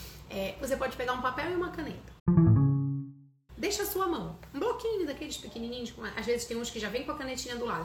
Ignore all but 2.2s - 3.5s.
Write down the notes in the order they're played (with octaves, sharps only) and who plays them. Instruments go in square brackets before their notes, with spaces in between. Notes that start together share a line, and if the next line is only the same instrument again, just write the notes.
[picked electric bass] F3
E3
A2
C#3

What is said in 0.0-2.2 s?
é, você pode pegar um papel e uma caneta.